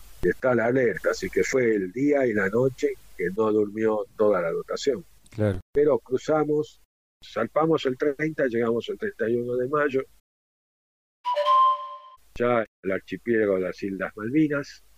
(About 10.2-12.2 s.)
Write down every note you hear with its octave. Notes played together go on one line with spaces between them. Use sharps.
B5
D5
C6